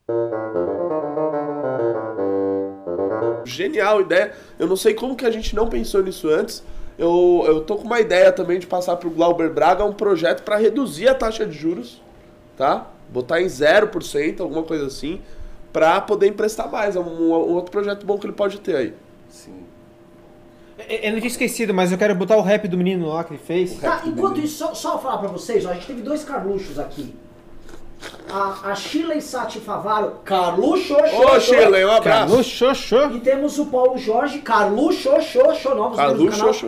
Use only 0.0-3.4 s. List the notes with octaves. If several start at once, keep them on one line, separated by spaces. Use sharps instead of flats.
A#2
A2
F2
G2
F3
D#3
D3
D#3
D3
D3
C3
A#2
A2
G2
F2
G2
A2
A#2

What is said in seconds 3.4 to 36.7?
Genial ideia. Eu não sei como que a gente não pensou nisso antes. Eu, eu tô com uma ideia também de passar pro Glauber Braga um projeto pra reduzir a taxa de juros, tá? Botar em 0%, alguma coisa assim, pra poder emprestar mais. É um, um outro projeto bom que ele pode ter aí. Sim. Eu não tinha esquecido, mas eu quero botar o rap do menino lá que ele fez. Tá, enquanto isso, só, só falar pra vocês, ó, a gente teve dois Carluxos aqui. A, a Shirley Sati Favaro, Carluxo, Ô, Shirley, um abraço. Carlos Xoxô. E temos o Paulo Jorge, Carluxo, xô, xô, novos membros do canal. xô.